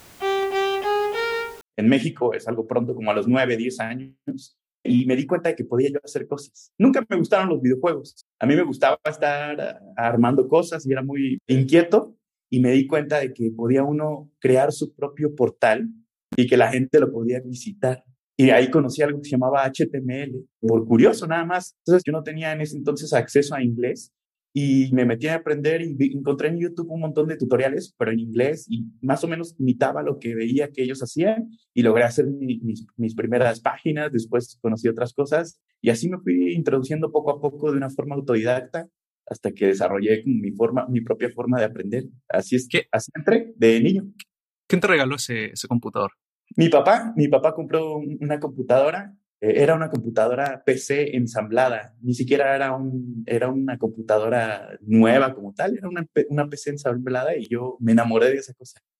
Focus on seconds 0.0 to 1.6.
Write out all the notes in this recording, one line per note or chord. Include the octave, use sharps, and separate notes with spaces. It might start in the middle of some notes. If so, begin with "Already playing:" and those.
G4
G4
G#4
A#4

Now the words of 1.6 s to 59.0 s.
En México es algo pronto, como a los 9, 10 años, y me di cuenta de que podía yo hacer cosas. Nunca me gustaron los videojuegos. A mí me gustaba estar armando cosas y era muy inquieto y me di cuenta de que podía uno crear su propio portal y que la gente lo podía visitar. Y ahí conocí algo que se llamaba HTML, por curioso nada más. Entonces yo no tenía en ese entonces acceso a inglés y me metí a aprender y encontré en YouTube un montón de tutoriales, pero en inglés y más o menos imitaba lo que veía que ellos hacían y logré hacer mis, mis, primeras páginas, después conocí otras cosas y así me fui introduciendo poco a poco de una forma autodidacta hasta que desarrollé mi forma, mi propia forma de aprender. Así es que así entré de niño. ¿Quién te regaló ese, ese computador? Mi papá, mi papá compró una computadora era una computadora PC ensamblada, ni siquiera era, un, era una computadora nueva como tal, era una, una PC ensamblada y yo me enamoré de esa cosa.